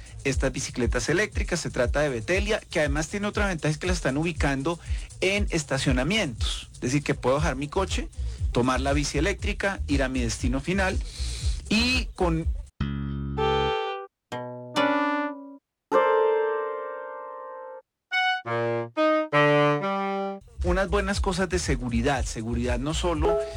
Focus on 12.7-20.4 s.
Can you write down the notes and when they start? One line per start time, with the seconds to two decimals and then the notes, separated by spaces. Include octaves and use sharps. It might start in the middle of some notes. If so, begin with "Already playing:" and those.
12.80 C#2
13.38 G4 A4 B4
14.32 B2
14.76 C#4 D4 B4 D5
15.92 A4 A#4 C5 D5
18.12 F#5
18.46 A#2
18.96 D#4
19.33 D3
19.81 G3